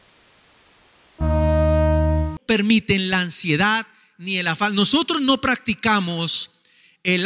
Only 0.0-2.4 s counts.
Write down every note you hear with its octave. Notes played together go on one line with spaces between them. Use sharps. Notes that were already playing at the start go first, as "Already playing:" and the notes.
D#2 D#4